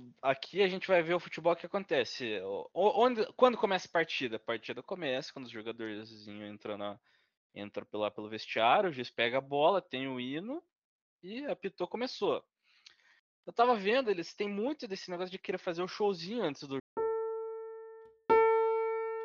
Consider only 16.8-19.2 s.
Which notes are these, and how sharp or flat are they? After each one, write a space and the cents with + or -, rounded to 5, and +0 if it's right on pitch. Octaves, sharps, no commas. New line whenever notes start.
A4 +25
A4 +30